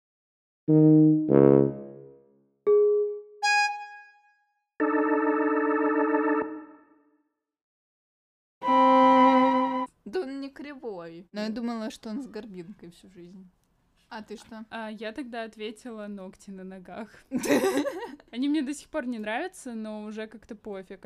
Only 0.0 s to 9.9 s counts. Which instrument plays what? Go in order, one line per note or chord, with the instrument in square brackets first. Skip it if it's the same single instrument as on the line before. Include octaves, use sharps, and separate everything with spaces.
[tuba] D#3
C#2
[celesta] G#4
[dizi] G#5
[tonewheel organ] D4 D#4 A4
[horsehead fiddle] C4 B5